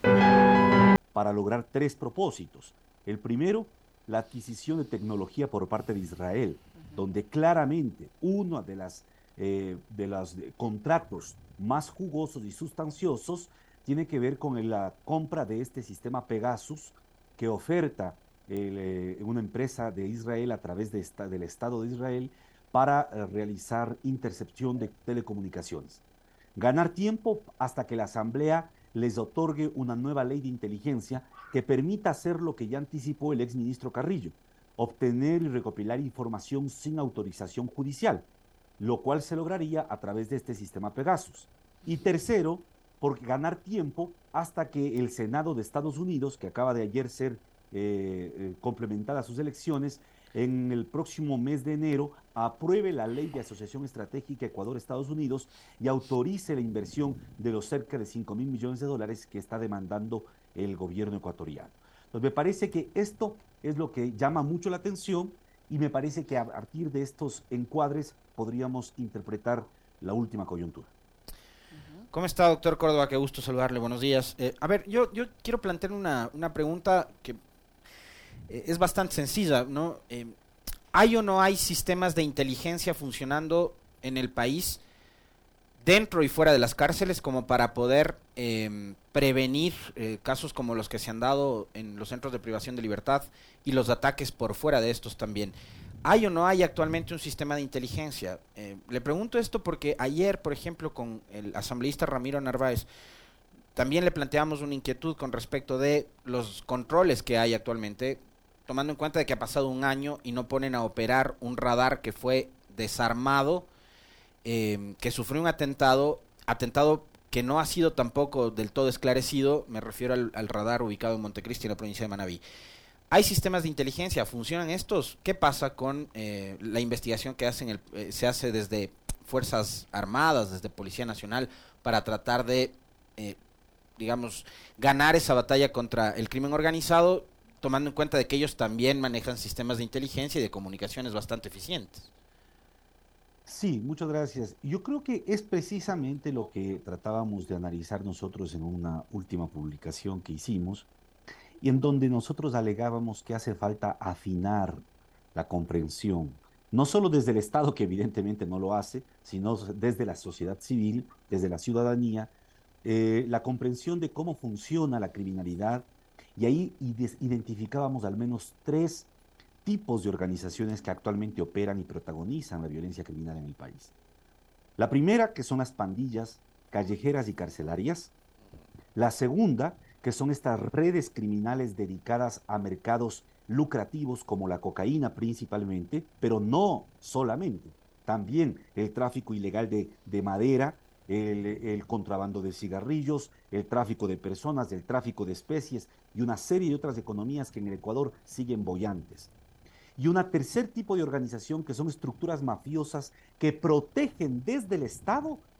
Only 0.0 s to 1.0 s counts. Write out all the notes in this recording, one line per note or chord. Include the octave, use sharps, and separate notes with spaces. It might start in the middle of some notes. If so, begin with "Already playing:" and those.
B2 G3 B4
G#5
B5
B2 G3 B5